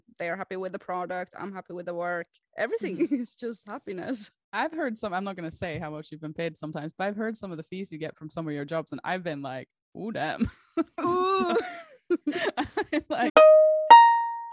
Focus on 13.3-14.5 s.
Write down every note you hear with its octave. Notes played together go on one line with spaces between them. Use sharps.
D#5
A#5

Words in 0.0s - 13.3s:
they are happy with the product i'm happy with the work everything is just happiness I've heard some. I'm not going to say how much you've been paid sometimes, but I've heard some of the fees you get from some of your jobs, and I've been like, "Ooh, damn." Ooh. Like,